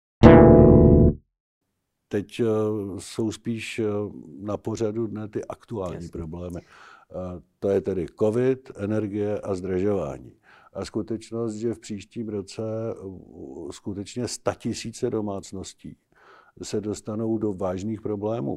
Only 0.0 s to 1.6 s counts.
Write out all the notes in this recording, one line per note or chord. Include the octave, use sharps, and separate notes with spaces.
E1 D2 A#2 E3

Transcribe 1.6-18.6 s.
teď eh, jsou spíš eh, na pořadu dne ty aktuální Jasně. problémy. To je tedy covid, energie a zdražování a skutečnost, že v příštím roce skutečně tisíce domácností se dostanou do vážných problémů.